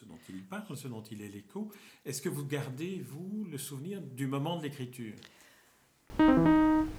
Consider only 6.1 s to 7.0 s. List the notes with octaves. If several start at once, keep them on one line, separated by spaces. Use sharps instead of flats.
D#4
C4
E3
D#4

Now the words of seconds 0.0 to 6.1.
dont il parle, ce dont il est l'écho, est-ce que vous gardez, vous, le souvenir du moment de l'écriture?